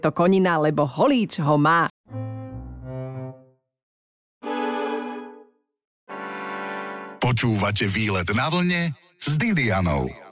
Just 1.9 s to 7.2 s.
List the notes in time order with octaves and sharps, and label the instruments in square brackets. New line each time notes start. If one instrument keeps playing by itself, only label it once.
[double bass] A2 C4
B1
C3
[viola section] B3 D4 G#4 A4 B4 G#5
[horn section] D3 G3 A3 C#4 F4 B4